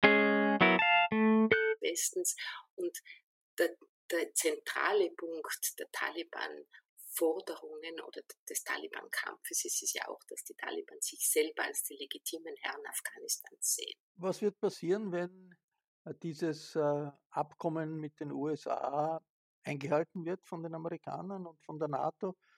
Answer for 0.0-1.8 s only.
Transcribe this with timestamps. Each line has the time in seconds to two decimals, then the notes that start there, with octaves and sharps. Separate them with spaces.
0.04 G#3 C#4 G#4
0.61 F#3 B3 E4 A#4
0.79 F5 A5
1.12 A3
1.52 A4 F#6 G6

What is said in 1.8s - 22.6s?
Westens. Und der, der zentrale Punkt der Taliban Forderungen oder des Taliban-Kampfes ist es ja auch, dass die Taliban sich selber als die legitimen Herren Afghanistans sehen. Was wird passieren, wenn äh, dieses äh, Abkommen mit den USA eingehalten wird von den Amerikanern und von der NATO